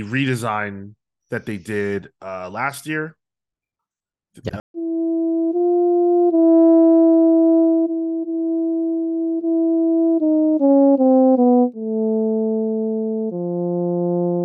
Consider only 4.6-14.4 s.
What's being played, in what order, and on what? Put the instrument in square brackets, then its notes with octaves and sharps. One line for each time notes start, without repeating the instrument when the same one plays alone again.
[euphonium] E4
F4
E4
E4
E4
E4
D#4
C#4
C4
B3
A3
F3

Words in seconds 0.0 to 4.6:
redesign that they did uh last year, Yeah.